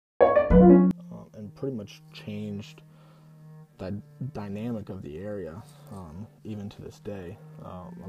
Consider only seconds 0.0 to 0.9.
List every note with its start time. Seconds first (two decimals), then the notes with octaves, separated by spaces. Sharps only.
0.21 C#5
0.36 D5
0.50 F#3 B4
0.60 F4
0.70 C#4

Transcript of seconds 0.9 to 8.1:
um, and pretty much changed the dynamic of the area um, even to this day. Um, a